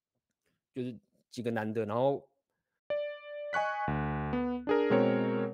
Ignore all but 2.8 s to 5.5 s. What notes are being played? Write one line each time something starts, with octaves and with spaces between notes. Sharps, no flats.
D5
D#5 G#5 C#6 F#6 B6
D2
B3
D4 G#4 A#4
B2 G#3 C4 A#4 C#5